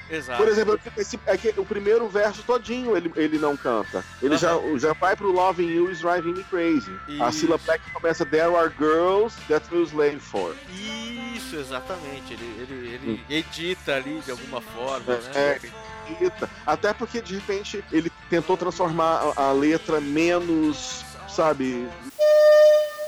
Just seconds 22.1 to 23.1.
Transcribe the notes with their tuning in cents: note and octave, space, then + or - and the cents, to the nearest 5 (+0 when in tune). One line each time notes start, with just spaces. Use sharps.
D#5 -45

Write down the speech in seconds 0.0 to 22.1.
Exato. Por exemplo, esse, é o primeiro verso todinho ele, ele não canta. Ele já, já vai pro Loving You is Driving Me Crazy. A Isso. Cilla Black começa There are girls that we'll slave for. Isso, exatamente. Ele, ele, ele edita ali de alguma forma, É, né? é, Eita. Até porque de repente ele tentou transformar a, a letra menos, sabe,